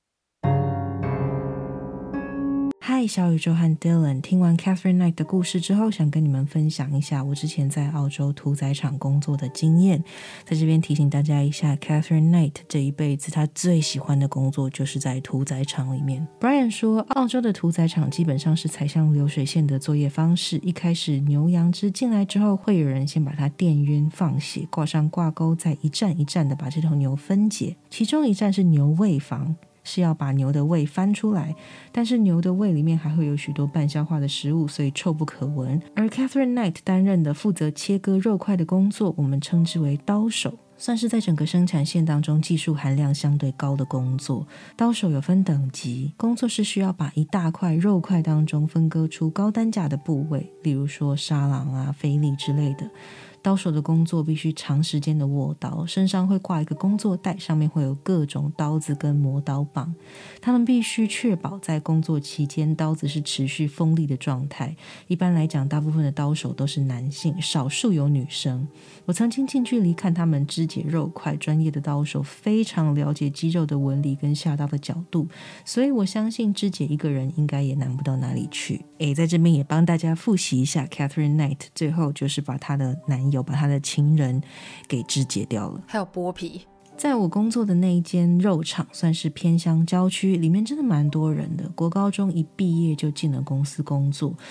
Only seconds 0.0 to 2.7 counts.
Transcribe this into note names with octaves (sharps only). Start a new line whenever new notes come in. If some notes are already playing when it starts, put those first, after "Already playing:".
G2 C#3 F#3 F4 F5 A#5
F#1 C2 F#3 C5 C#7 E7
C#4 E7